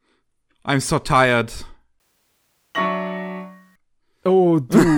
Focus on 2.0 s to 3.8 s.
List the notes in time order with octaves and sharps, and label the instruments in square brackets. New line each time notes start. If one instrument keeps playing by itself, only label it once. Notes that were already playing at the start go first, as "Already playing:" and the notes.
[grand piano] F#3 D4 E5 C#6 A#6 F#7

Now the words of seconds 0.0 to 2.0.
I'm so tired.